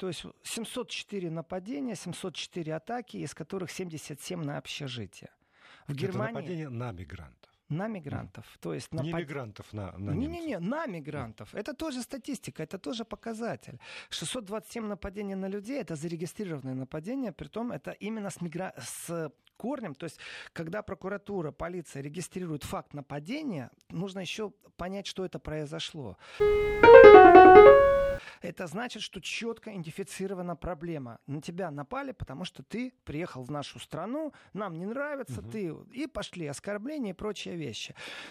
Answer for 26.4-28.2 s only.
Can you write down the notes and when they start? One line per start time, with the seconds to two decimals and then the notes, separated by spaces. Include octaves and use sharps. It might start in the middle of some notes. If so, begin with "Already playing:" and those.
Already playing: G#4
26.83 A#4
26.94 C5
27.04 G#4
27.14 F#4
27.24 F4
27.35 F#4
27.45 F#4
27.55 G#4
27.66 C#5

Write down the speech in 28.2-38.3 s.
Это значит, что четко идентифицирована проблема. На тебя напали, потому что ты приехал в нашу страну, нам не нравится, угу. ты... И пошли оскорбления и прочие вещи.